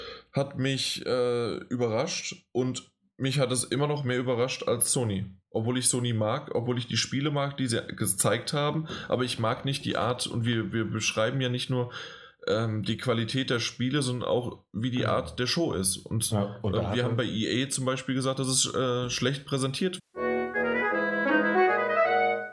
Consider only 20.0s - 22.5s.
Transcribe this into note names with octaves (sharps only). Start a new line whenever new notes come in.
E2 B2 A#3 F#4
E2 B2 A#3 G#4
A#4
B4
G#4
G#2 E3 G#3 E4
E4
C#4
G#2 E3 G#3 D#4
E4
F#4
A#2 G#3 G#4
B4
D#5
E5
A#2 G#3 F#5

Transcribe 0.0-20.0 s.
hat mich äh, überrascht und mich hat es immer noch mehr überrascht als Sony. Obwohl ich Sony mag, obwohl ich die Spiele mag, die sie gezeigt haben, aber ich mag nicht die Art und wir, wir beschreiben ja nicht nur ähm, die Qualität der Spiele, sondern auch wie die. Art der Show ist. Und ja, äh, wir haben bei EA zum Beispiel gesagt, dass es äh, schlecht präsentiert